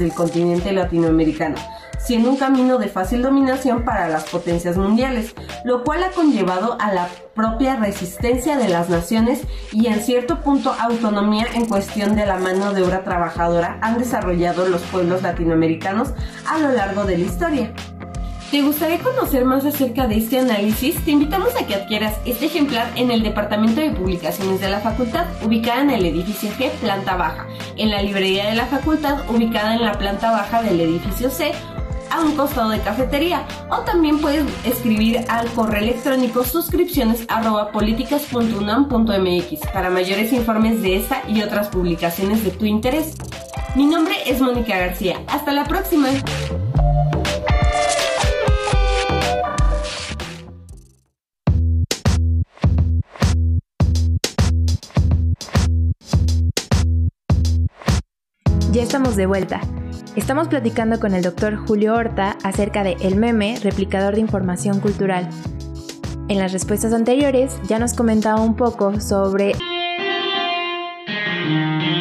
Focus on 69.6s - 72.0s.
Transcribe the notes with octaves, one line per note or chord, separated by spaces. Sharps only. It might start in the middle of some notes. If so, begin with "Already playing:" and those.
Already playing: F4
G4
F4
G4
F4
G#3
F3
D#3
F3